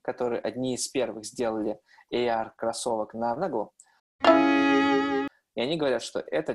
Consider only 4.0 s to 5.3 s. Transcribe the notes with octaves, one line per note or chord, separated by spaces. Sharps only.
C#4 E4 F4 G#4